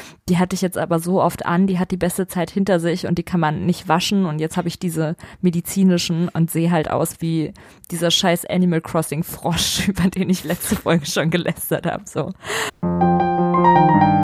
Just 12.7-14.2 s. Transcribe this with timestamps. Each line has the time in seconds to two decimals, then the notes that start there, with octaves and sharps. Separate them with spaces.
12.83 F2
13.01 F3 G5
13.19 F3 G5
13.38 F3
13.54 F3 C6
13.64 A#5
13.76 D#3 G5
13.89 A#5
13.94 G2
14.01 G5